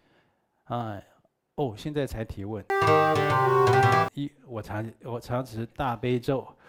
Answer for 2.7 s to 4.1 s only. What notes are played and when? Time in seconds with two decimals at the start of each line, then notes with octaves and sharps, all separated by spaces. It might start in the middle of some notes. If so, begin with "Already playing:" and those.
Already playing: G4
2.82 E3
2.87 D#3
3.15 D3 G4
3.30 C3
3.44 F#4
3.67 B2
3.72 C3 G4
3.83 B2
3.92 E3